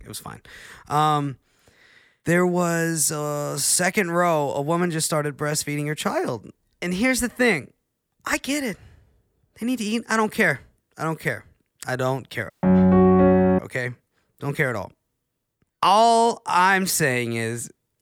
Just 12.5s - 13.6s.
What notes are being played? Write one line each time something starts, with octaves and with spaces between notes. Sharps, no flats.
F#2
F#4
C#4